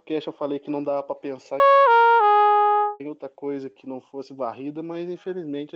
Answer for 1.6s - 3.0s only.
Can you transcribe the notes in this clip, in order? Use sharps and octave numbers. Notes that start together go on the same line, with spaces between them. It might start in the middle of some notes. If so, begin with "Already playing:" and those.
Already playing: C#5
A#4
G#4